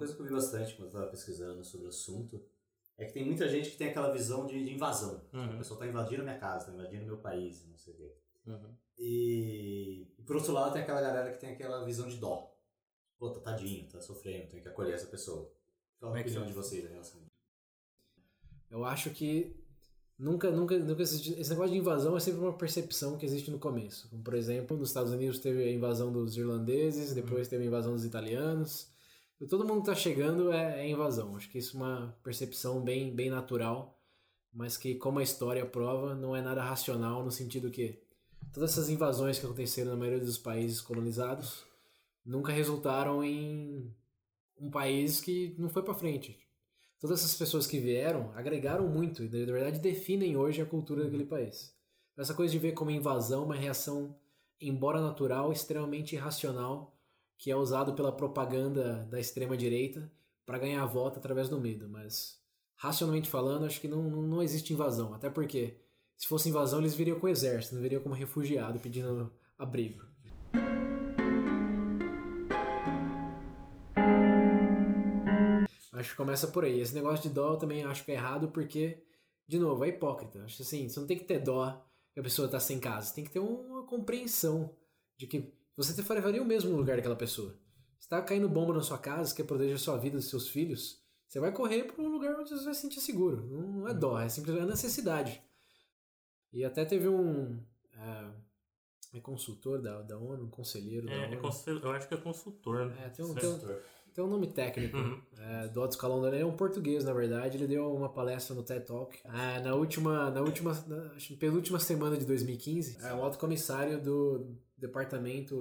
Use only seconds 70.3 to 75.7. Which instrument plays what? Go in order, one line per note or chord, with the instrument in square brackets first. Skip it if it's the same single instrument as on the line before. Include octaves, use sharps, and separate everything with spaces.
[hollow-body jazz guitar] A#3 C#4 C5 C#5
A3 C4 F#4 A4 C5
G#3 D4
F4
G4 B4 C5 E5 F5 G#5
E2 C#4
[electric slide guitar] G3 G#3 C4 D4 G#4
G3 G#3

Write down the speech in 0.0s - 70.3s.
coisa que eu vi bastante quando eu estava pesquisando sobre o assunto é que tem muita gente que tem aquela visão de, de invasão. Uhum. A pessoa está invadindo a minha casa, está invadindo meu país, não sei o quê. Uhum. E, por outro lado tem aquela galera que tem aquela visão de dó. Pô, tá tadinho, tá sofrendo, tem que acolher essa pessoa. Qual é a opinião de vocês em relação a Eu acho que nunca, nunca, nunca existe, esse negócio de invasão é sempre uma percepção que existe no começo. Como, por exemplo, nos Estados Unidos teve a invasão dos irlandeses, depois uhum. teve a invasão dos italianos todo mundo que tá chegando é, é, invasão. Acho que isso é uma percepção bem, bem natural, mas que, como a história prova, não é nada racional no sentido que todas essas invasões que aconteceram na maioria dos países colonizados nunca resultaram em um país que não foi para frente. Todas essas pessoas que vieram agregaram muito e, na verdade, definem hoje a cultura daquele país. Essa coisa de ver como invasão uma reação, embora natural, extremamente irracional que é usado pela propaganda da extrema direita para ganhar voto através do medo, mas racionalmente falando, acho que não, não, não existe invasão, até porque se fosse invasão eles viriam com o exército, não viriam como refugiado pedindo abrigo.